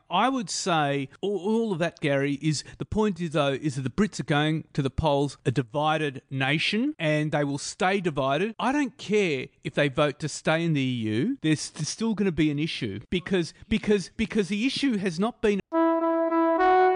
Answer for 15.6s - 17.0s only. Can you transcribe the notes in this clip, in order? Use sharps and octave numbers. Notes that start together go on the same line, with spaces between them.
E4
E4
E4
F#4